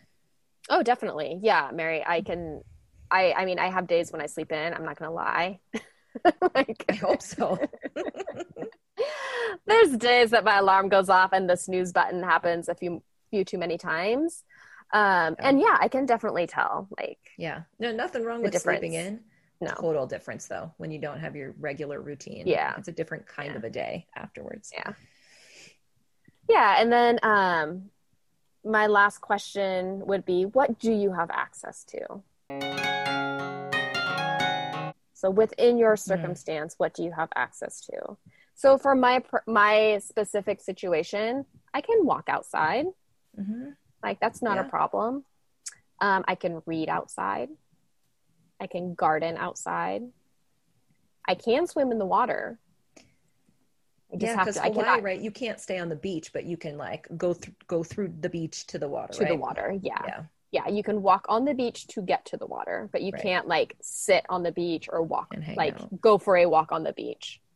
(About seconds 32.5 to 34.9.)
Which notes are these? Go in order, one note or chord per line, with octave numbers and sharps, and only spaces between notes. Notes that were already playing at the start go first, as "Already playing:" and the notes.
Already playing: C#3
F#5
F#3
G#5
F#5
C#3 F5
F#3
C3 D#5
F5
D#3 F#3
G#5
C3 F#5
D#3 F#3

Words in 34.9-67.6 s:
So within your mm-hmm. circumstance, mm. what do you have access to? So for my my specific situation, I can walk outside. Mm-hmm. Like that's not yeah. a problem. Um, I can read outside. I can garden outside. I can swim in the water yeah, because Hawaii, cannot, right? You can't stay on the beach, but you can like go through go through the beach to the water. To right? the water, yeah. yeah. Yeah, you can walk on the beach to get to the water, but you right. can't like sit on the beach or walk like out. go for a walk on the beach.